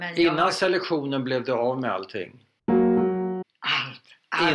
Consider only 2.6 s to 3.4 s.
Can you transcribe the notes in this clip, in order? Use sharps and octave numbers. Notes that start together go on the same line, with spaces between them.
F#3 A#3
F#3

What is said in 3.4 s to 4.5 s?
allt. allt.